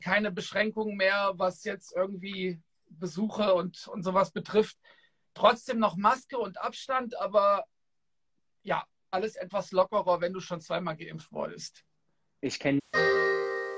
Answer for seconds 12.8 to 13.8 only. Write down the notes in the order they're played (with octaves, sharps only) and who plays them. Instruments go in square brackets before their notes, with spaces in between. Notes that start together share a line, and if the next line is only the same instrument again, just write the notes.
[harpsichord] G4 A#4 C5 D#5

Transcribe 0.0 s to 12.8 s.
keine Beschränkungen mehr, was jetzt irgendwie Besuche und, und sowas betrifft. Trotzdem noch Maske und Abstand, aber ja, alles etwas lockerer, wenn du schon zweimal geimpft wurdest. Ich kenne